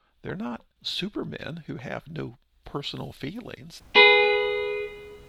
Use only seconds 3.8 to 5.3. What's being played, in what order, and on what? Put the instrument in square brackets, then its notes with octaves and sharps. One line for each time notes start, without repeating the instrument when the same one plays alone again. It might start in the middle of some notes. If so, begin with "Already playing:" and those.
[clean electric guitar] G#4 B4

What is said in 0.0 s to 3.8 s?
They're not supermen who have no personal feelings.